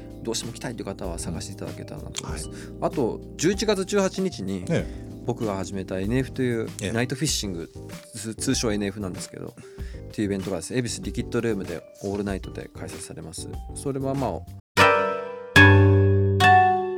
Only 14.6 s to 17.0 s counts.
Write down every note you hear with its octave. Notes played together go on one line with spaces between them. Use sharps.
A#4 B4 D5 E5 G5
G2 C#5 G#5 A5
F#4 A5